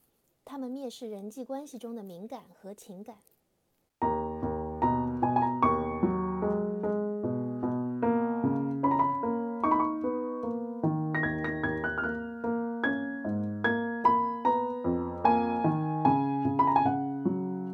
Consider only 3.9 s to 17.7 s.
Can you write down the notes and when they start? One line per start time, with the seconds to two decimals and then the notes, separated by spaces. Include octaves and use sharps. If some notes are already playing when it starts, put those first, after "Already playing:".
4.02 D#2 A#5
4.42 D#2
4.82 B2 A#5
5.22 B2 G#5
5.36 G#5
5.42 A#5
5.63 D#2 C#6
6.03 F#3
6.42 G#3
6.83 G#3
7.23 B2
7.63 B2
8.02 A#3
8.43 C#3
8.83 C#4 B5
8.91 A#5
8.99 B5
9.23 A#3
9.64 D#4 C#6
9.71 B5
9.80 C#6
10.04 B3
10.43 A#3
10.83 D#3
11.15 A#6
11.23 D#2 G#6
11.44 A#6
11.63 D#2 G#6
11.84 F#6
11.98 F6
12.04 A#3 F#6
12.44 A#3
12.84 C#4 G#6
13.25 G#2
13.64 A#3 G#6
14.04 A#3 B5
14.45 B3 A#5
14.84 F2
15.24 A#3 G#5
15.64 D#3
16.05 C#3 G#5
16.45 C#3
16.59 B5
16.67 A#5
16.76 G#5
16.85 C#3 F#5
17.25 F#3